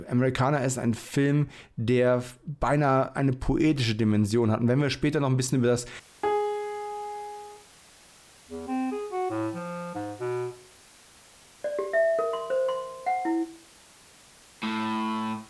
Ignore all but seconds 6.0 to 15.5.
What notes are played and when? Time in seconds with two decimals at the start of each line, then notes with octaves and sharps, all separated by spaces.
6.23 G#4
8.50 E2
8.68 C4
8.92 G#4
9.12 F#4
9.30 A2
9.54 F3
9.95 G#2
10.20 B2
11.64 D5
11.79 G4
11.93 E5
12.19 A#4
12.33 C6
12.50 C5
12.69 C6
13.06 F#5
13.25 E4
14.63 A2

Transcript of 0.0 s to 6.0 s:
Amerikaner ist ein Film, der beinahe eine poetische Dimension hat. Und wenn wir später noch ein bisschen über das